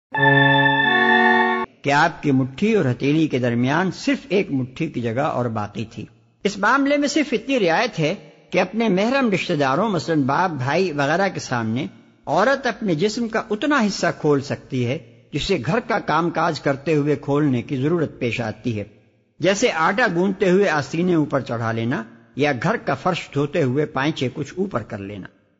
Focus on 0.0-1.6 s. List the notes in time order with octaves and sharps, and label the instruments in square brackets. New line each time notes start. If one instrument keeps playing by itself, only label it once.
[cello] C#3 [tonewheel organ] A5
[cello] A#3 F#4